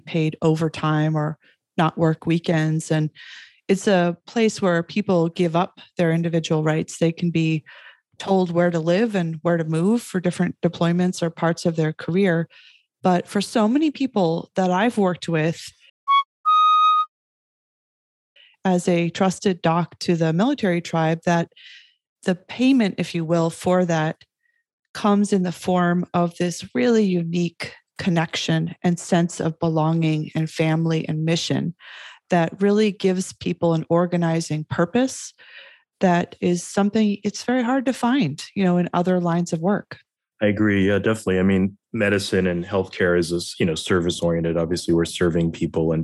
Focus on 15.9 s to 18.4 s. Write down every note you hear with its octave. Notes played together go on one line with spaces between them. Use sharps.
C#6
D#6